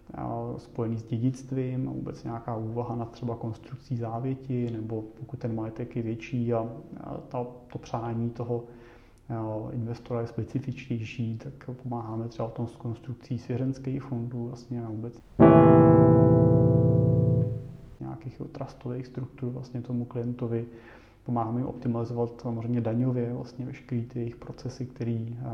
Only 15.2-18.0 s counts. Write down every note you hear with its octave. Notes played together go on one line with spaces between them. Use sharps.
D#2 A2 C3 E3